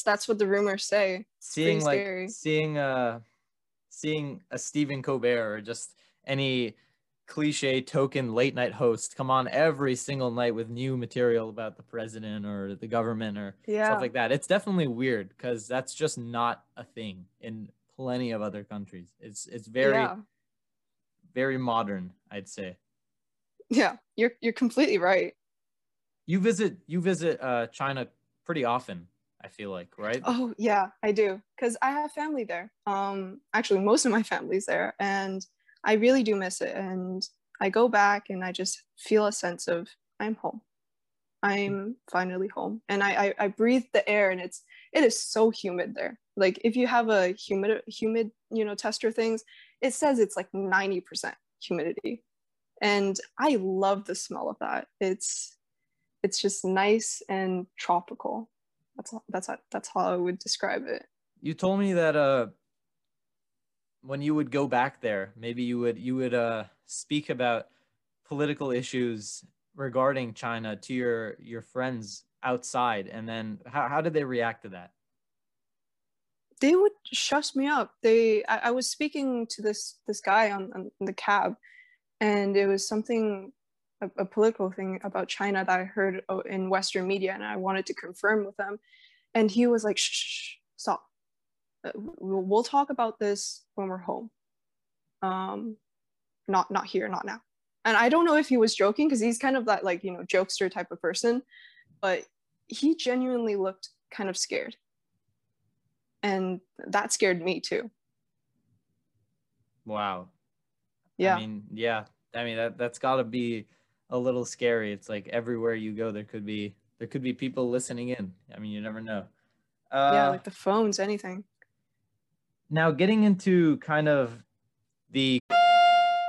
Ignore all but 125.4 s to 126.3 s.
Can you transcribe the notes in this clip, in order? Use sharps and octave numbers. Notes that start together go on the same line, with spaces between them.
F5